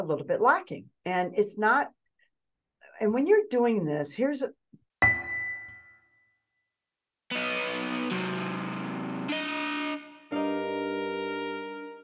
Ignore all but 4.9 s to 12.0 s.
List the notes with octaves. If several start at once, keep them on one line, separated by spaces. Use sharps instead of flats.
B6
B3 D#4
C3 F#3
D4 D#5
G2 D4 D#4 A#4 D5 F5